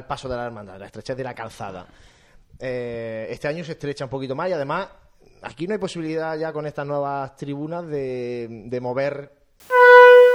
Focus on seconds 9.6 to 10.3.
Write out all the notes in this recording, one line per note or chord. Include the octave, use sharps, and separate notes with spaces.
B4